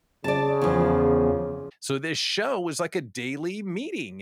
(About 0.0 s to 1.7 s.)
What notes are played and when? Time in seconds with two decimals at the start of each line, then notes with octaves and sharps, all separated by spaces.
0.24 C#3 D5 A5
0.61 E2 F3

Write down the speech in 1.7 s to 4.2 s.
So this show is like a daily meeting.